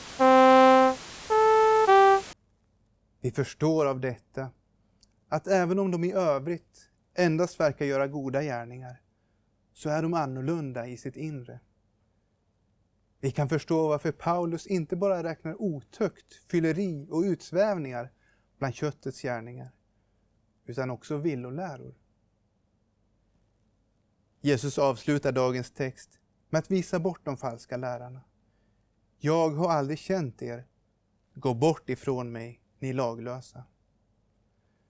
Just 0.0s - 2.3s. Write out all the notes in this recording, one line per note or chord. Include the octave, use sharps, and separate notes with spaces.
C4
A4
G4